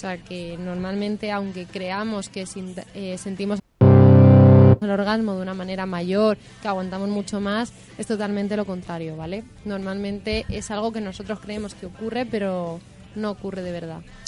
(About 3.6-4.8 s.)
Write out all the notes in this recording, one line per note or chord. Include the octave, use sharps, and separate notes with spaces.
G2 C3